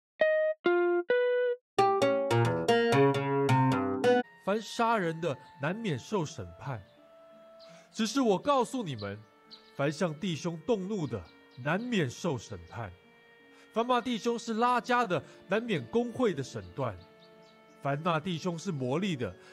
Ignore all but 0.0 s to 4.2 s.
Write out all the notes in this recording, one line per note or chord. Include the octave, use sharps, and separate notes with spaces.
D#5
F4
B4
G4
C#4
A#2
E2
A#3
C#3
C#3
C3
G2
B3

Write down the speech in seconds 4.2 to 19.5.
凡杀人的难免受审判。只是我告诉你们，凡向弟兄动怒的难免受审判。凡骂弟兄是拉家的，难免工会的审断；凡骂弟兄是魔力的，